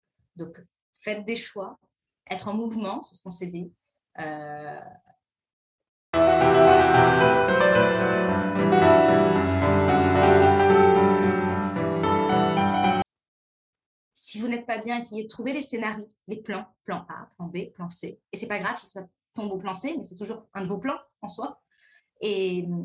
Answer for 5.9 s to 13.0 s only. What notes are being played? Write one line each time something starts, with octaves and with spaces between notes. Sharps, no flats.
E2 E4
F#4
C3 E3 G4
E4
E2 F#4
G4
C3 E3 G4
G4
A2 B4
B4
F#3 C5
D5
A2 B4
F#3
G2
E3 G3
F#4
G2 E4
E3 G3
F#2
D3 G3
F#2 F#4
D3 G3 F#4
G4
F#4
G2 G4
G4
F#3 A4
G2
F#3
G2
E3 G3
G2 A4
E3 G3 F#5
G2 G5
F#5
F#3 G5